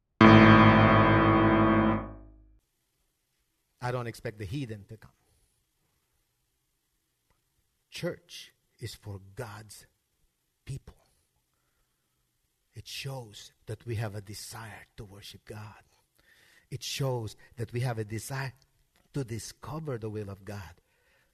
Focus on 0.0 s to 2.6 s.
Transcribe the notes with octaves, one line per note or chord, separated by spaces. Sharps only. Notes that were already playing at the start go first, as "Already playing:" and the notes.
G#1 A2